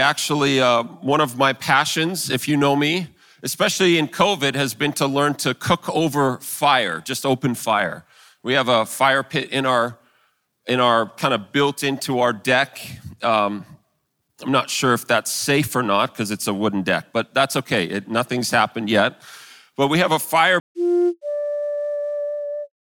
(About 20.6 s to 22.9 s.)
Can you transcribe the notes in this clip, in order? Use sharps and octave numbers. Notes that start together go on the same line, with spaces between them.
F4
D5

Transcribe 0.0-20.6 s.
actually, uh, one of my passions, if you know me, especially in COVID, has been to learn to cook over fire, just open fire. We have a fire pit in our, in our kind of built into our deck. Um, I'm not sure if that's safe or not because it's a wooden deck, but that's okay. It, nothing's happened yet. But we have a fire